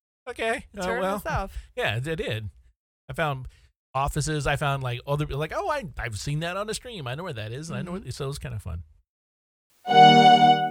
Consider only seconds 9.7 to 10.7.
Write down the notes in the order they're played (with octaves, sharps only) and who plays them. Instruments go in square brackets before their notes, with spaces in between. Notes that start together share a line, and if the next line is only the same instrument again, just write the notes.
[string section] D#3 G3 A#3 F#5